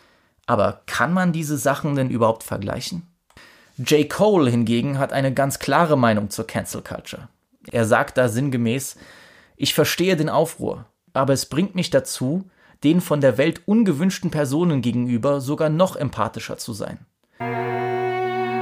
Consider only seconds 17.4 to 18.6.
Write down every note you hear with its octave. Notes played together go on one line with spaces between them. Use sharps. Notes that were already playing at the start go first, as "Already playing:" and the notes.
Already playing: B2 A#3
F#4
B2 A#3